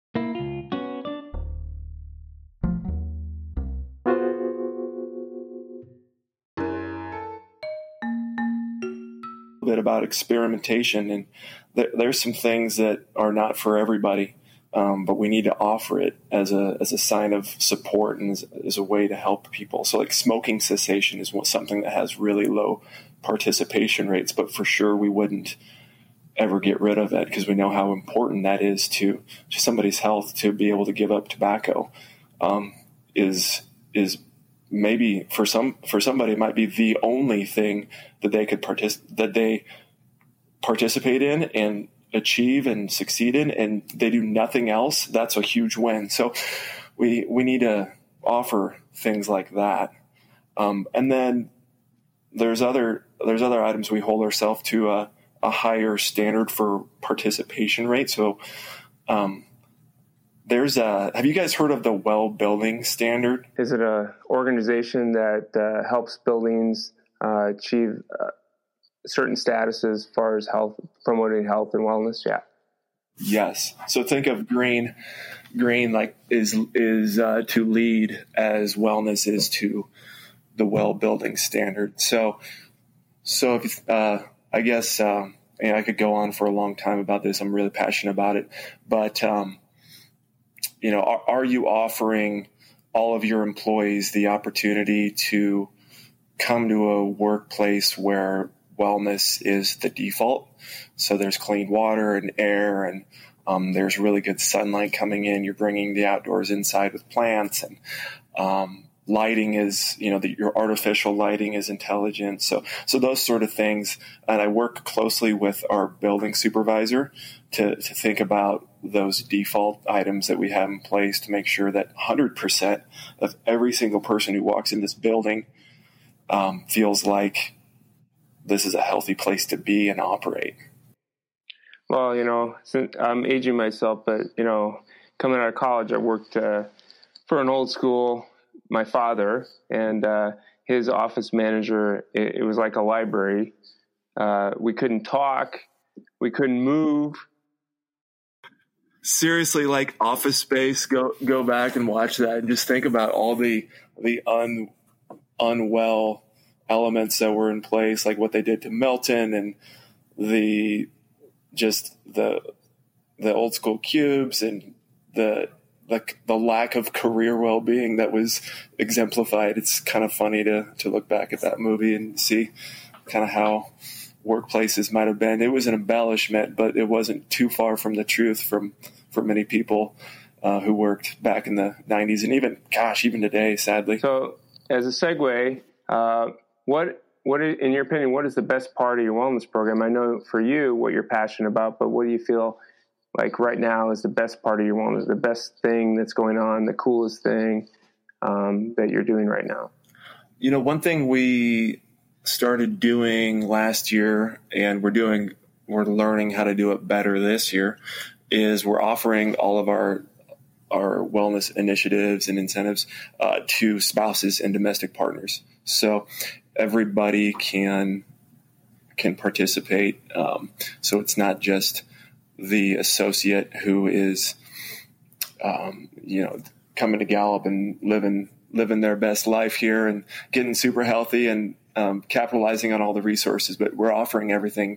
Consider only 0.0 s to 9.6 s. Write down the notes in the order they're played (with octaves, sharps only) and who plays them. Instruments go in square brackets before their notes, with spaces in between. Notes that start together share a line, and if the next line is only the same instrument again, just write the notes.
[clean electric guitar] A#3 E4
C#2 F4
B3 C#4 F#4
D4 D5
[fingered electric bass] D1
B1 F3 F#3 A3
D#2 F#3
C2
[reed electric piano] B3 F4 F#4 G#4 C5
[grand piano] F#2 [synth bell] E4 A#4
[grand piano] A4
[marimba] D#5
A#3
A#3
F#4
E6